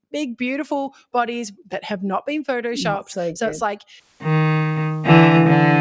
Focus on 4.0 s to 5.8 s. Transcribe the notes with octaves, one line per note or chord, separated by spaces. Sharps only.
D#3
D3 E3
D3